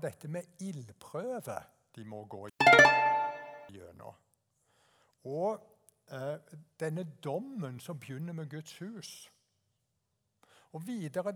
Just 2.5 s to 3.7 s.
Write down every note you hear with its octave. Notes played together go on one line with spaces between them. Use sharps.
A5
F5
A#4
D5
A5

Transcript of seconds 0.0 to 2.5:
dette med ildprøve de må gå